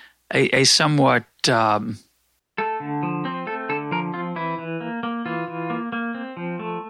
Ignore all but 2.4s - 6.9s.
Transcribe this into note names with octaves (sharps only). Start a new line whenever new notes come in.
A3 A4
D3
F3
C4
A3 A4
D3 A4
F3 A#4
C4 F4
E3 E4
E3
A#3
A#3
E3 F4
E3
A#3
A#3
C4
F3
A3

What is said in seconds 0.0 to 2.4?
a, a, somewhat um,